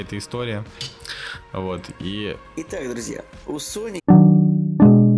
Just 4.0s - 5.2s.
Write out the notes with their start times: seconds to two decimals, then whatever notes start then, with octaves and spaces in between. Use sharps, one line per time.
4.08 D#3 F#3 D4
4.80 B2 G#3 D4